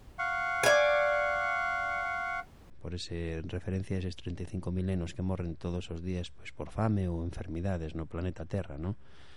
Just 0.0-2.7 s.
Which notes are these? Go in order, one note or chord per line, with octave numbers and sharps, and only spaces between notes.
F5 F#5 C#6
D5 G#5